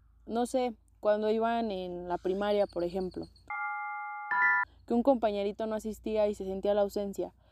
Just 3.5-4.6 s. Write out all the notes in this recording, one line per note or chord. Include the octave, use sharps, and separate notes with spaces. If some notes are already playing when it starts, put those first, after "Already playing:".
Already playing: G#5 D6 F6 C7
B5 F6 A6
B6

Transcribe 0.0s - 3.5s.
no sé, cuando iban en la primaria, por ejemplo,